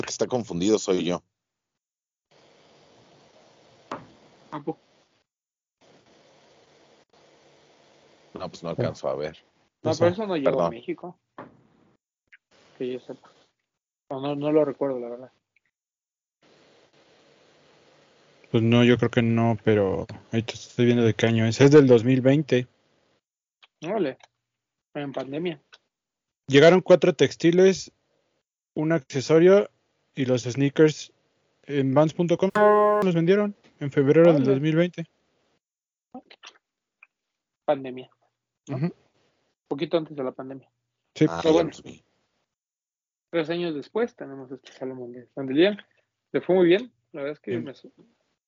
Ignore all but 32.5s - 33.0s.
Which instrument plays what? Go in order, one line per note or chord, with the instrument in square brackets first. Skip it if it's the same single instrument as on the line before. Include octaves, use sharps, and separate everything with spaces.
[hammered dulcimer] G#3